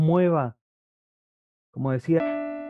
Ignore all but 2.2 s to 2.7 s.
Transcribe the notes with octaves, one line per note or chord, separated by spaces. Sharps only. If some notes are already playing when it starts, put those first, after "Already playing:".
Already playing: D4 E5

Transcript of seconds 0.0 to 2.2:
mueva. Como decía